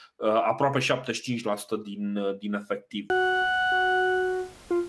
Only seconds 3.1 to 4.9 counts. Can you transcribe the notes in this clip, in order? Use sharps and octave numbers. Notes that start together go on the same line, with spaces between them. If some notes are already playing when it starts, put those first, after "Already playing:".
Already playing: F#4 F#5
F#4
F4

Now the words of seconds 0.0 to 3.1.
uh, aproape 75% din, uh, din efectiv.